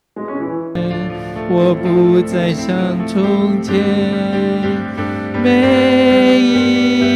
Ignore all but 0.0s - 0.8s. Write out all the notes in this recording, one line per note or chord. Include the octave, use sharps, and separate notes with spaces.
G#3
C#4
E3